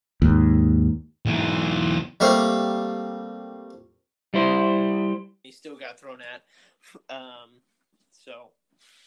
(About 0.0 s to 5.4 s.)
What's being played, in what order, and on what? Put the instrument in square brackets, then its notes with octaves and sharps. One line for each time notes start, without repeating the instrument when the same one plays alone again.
[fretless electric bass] D#2 G#2
[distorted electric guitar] B1 E3
[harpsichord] G3 A3 A#3 C4
[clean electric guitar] G3 E4 C5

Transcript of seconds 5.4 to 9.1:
he still got thrown at. Um, so